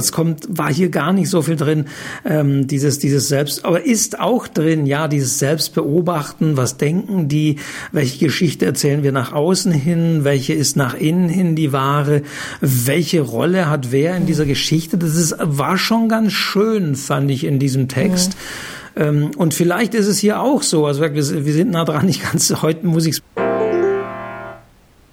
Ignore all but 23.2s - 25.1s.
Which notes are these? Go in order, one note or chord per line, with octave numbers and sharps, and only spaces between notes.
A#2 G3 C4 E4 A#4
A4
F4
G4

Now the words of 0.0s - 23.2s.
das kommt, war hier gar nicht so viel drin, ähm, dieses, dieses Selbst, aber ist auch drin, ja, dieses Selbstbeobachten, was denken die, welche Geschichte erzählen wir nach außen hin, welche ist nach innen hin die wahre, welche Rolle hat wer in dieser Geschichte, das ist, war schon ganz schön, fand ich in diesem Text. Mhm und vielleicht ist es hier auch so, also wir, sind nah dran, ich kann es, heute muss ich es